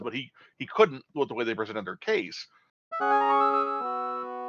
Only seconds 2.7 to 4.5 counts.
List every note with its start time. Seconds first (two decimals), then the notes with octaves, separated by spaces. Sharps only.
2.92 E5
3.00 C#4 G#4 F#5
3.10 G#5
3.20 A#5
3.29 C#6
3.40 E6
3.53 E6
3.66 E6
3.80 B3 F#4